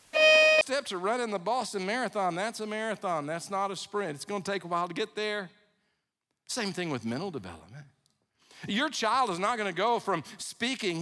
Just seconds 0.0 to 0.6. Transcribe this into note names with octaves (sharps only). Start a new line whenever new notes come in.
D#5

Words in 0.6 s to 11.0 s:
step to running the Boston Marathon, that's a marathon. That's not a sprint. It's going to take a while to get there. Same thing with mental development. Your child is not going to go from speaking